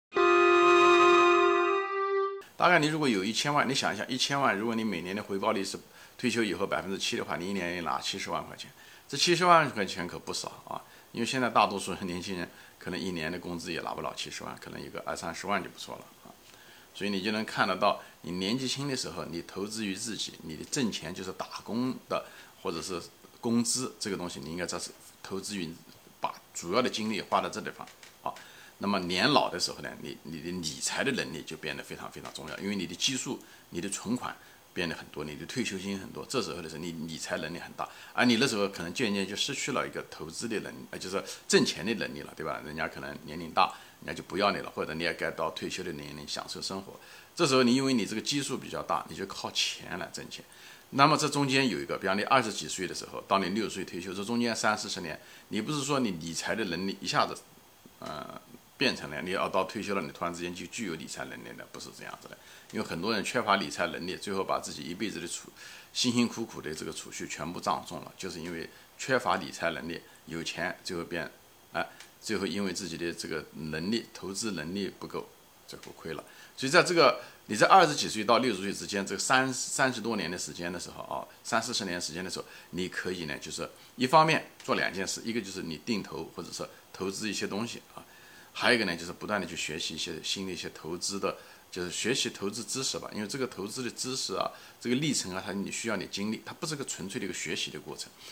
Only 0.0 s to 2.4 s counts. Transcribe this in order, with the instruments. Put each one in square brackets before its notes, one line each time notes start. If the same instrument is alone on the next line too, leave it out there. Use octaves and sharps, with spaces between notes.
[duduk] F4 [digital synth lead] G4 [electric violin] D#6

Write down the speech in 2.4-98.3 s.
大概你如果有一千万，你想一下，一千万，如果你每年的回报率是退休以后百分之七的话，你一年也拿七十万块钱，这七十万块钱可不少啊。因为现在大多数年轻人可能一年的工资也拿不了七十万，可能有个二三十万就不错了啊。所以你就能看得到，你年纪轻的时候，你投资于自己，你的挣钱就是打工的或者是工资这个东西，你应该这是投资于把主要的精力花在这地方啊。那么年老的时候呢，你你的理财的能力就变得非常非常重要，因为你的基数、你的存款变得很多，你的退休金很多，这时候的时候你理财能力很大，而你那时候可能渐渐就失去了一个投资的能，呃，就是挣钱的能力了，对吧？人家可能年龄大，人家就不要你了，或者你也该到退休的年龄享受生活。这时候你因为你这个基数比较大，你就靠钱来挣钱。那么这中间有一个，比方你二十几岁的时候，到你六十岁退休，这中间三四十年，你不是说你理财的能力一下子，呃。变成了你要到退休了，你突然之间就具有理财能力了，不是这样子的。因为很多人缺乏理财能力，最后把自己一辈子的储辛辛苦苦的这个储蓄全部葬送了，就是因为缺乏理财能力，有钱最后变，哎，最后因为自己的这个能力投资能力不够，最后亏了。所以在这个你在二十几岁到六十岁之间，这个三三十多年的时间的时候啊，三四十年时间的时候，你可以呢，就是一方面做两件事，一个就是你定投或者是投资一些东西啊，还有一个呢，就是不断的去学习一些新的一些投资的。就是学习投资知识吧，因为这个投资的知识啊，这个历程啊，它你需要你经历，它不是个纯粹的一个学习的过程，